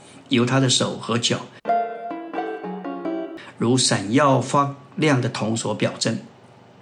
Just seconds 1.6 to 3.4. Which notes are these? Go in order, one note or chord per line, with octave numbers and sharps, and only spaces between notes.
A3 A#4 C5 F5
E4
E4 G4 A4 F#5
F#3 G#4
C#4 F4
E4 G4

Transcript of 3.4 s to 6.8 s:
如闪耀发亮的铜所表征。